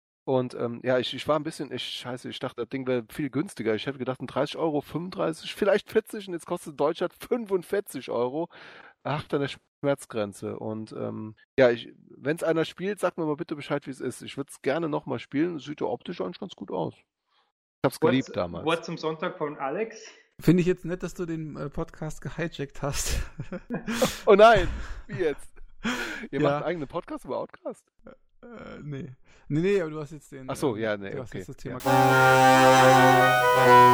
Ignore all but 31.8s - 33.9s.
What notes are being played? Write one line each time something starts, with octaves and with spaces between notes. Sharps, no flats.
C3 C#4
A#4
G4
E4
F#4
F#5
D#5
B4
C3
B2 B3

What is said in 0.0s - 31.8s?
Und ähm, ja, ich, ich war ein bisschen, ich scheiße, ich dachte, das Ding wäre viel günstiger. Ich hätte gedacht, 30 Euro, 35, vielleicht 40 und jetzt kostet Deutschland 45 Euro. Ach, dann der Schmerzgrenze. Und ähm, ja, wenn es einer spielt, sag mir mal bitte Bescheid, wie es ist. Ich würde es gerne nochmal spielen. Sieht ja optisch eigentlich ganz gut aus. Ich hab's geliebt Wort, damals. Wort zum Sonntag von Alex. Finde ich jetzt nett, dass du den äh, Podcast gehijackt hast. oh nein, wie jetzt? Ihr Ja. macht einen eigenen Podcast über Outcast? Äh, nee. Nee, nee, aber du hast jetzt den. Ach so, ähm, ja, nee, Du hast okay, jetzt das Thema ja.